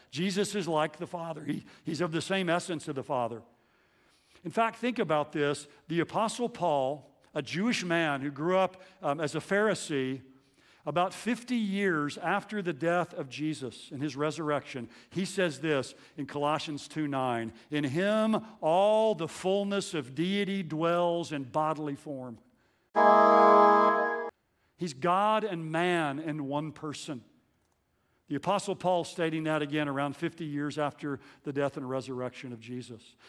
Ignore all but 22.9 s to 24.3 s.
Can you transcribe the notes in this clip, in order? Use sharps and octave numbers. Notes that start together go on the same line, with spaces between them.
G#3 A#3 E4 G#4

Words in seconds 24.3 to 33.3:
He's God and man in one person. The Apostle Paul stating that again around 50 years after the death and resurrection of Jesus.